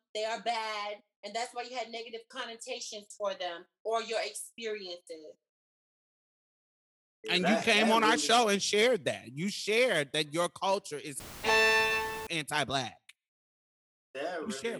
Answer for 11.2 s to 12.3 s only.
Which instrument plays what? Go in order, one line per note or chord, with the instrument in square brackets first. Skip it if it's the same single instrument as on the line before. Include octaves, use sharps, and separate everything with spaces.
[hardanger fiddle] A3 A5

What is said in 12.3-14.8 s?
anti-black. That You really